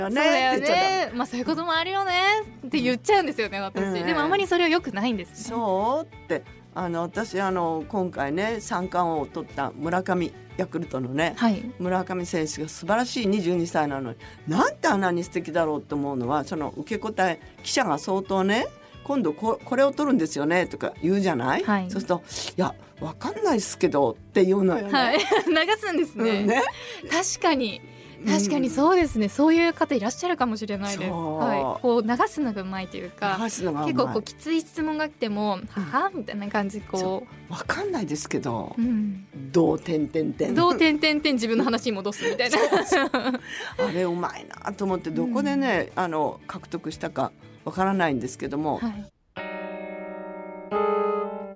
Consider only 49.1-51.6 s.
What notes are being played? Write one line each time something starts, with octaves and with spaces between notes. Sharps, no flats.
F#3 G3 D#4
G3 G#3 G#4 A4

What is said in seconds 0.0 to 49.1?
よねそうだよって言っちゃダメね。まあそういうこともあるよねって言っちゃうんですよね、私。うん。でもあまりそれは良くないんですね。そうってあの私あの今回ね三冠王を取った村上ヤクルトのね、はい。村上選手が素晴らしい22歳なのになんてあんなに素敵だろうと思うのはその受け答え記者が相当ね 今度ここれを取るんですよねとか言うじゃない、はいそうすると「いやわかんないっすけど」って言うのよね。はい。流すんですね。うんね確かに。確かにそうですね、そういう方いらっしゃるかもしれないです。はい、こう流すのがうまいというか、結構こうきつい質問が来ても、ははみたいな感じでこわかんないですけどう、うん、どう点点点どう点々点自分の話に戻すみたいな。あれうまいなと思ってどこでね、あの獲得したかわからないんですけども、はい。